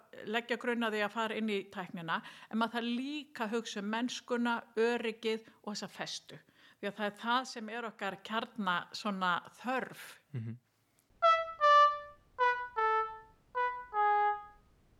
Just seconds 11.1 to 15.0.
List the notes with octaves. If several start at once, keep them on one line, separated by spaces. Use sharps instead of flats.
E5
D5
B4
A4
B4
G#4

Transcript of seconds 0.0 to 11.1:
leggja grunnaði að fara inn í tæknina en maður það líka hugsa um mennskuna, öryggið og þessa festu. Því að það er það sem er okkar kjarna svona þörf. Mm -hmm.